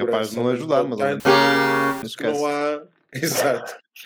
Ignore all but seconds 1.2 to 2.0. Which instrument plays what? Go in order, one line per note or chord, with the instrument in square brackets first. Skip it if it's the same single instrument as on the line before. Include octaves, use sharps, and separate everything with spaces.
[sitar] C#3 A#3 G4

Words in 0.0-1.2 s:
É capaz de não ajudar, mas não